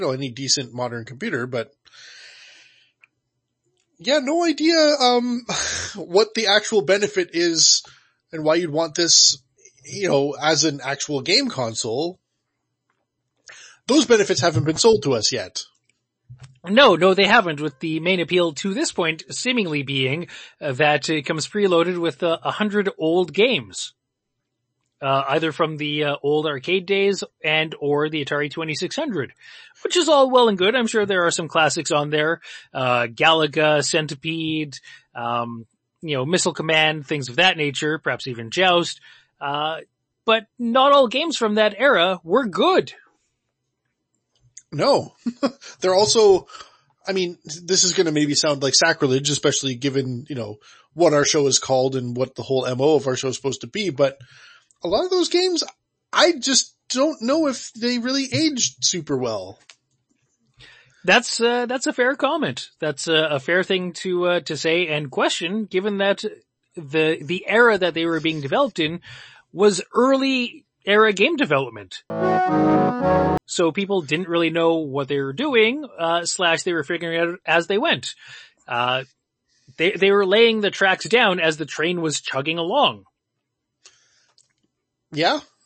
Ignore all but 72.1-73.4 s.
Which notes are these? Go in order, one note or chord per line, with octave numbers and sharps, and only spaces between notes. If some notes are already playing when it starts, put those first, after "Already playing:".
Already playing: A2 E3
F#4
G#2 D#3 F#3 D#4
B3
E2 D#3 F#3 C#4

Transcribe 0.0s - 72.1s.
know, any decent modern computer, but yeah, no idea, um, what the actual benefit is and why you'd want this, you know, as an actual game console. Those benefits haven't been sold to us yet. No, no, they haven't. With the main appeal to this point seemingly being that it comes preloaded with uh, a uh, hundred old games uh, either from the uh, old arcade days and or the Atari 2600, which is all well and good. I'm sure there are some classics on there, uh, Galaga, Centipede, um, you know, Missile Command, things of that nature, perhaps even Joust. Uh, but not all games from that era were good. No, they're also, I mean, this is going to maybe sound like sacrilege, especially given, you know, what our show is called and what the whole MO of our show is supposed to be, but a lot of those games, I just don't know if they really aged super well. That's uh, that's a fair comment. That's a, a fair thing to uh, to say and question, given that the the era that they were being developed in was early era game development.